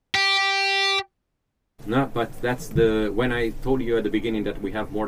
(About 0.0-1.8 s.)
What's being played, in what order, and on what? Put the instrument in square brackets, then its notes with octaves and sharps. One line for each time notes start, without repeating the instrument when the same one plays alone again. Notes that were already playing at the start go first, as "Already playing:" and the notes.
[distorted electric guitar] G4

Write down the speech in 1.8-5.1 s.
No, but that's the when I told you at the beginning that we have more